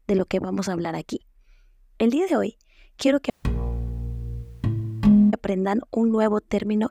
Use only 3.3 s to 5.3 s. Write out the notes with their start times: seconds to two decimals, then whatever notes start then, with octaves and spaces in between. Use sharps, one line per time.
3.45 A#1
4.64 A2
5.03 G#3 B3